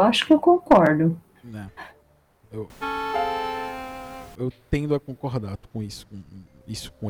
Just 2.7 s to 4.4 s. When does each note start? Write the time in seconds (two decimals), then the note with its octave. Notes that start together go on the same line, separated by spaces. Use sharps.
2.82 C#4 A4
3.14 C4 G#4 F5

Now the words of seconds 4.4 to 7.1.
eu, tendo a concordar com isso, com isso com